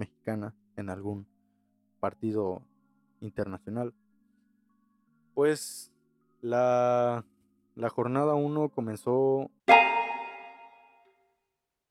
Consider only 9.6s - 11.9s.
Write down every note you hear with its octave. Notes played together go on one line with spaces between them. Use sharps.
G4 F5 G#5 A#5